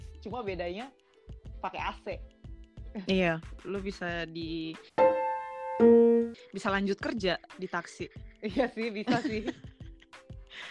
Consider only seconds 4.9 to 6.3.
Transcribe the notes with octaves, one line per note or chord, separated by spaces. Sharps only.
C5 A5
A#3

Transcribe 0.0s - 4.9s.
cuma bedanya pakai AC. iya lu bisa di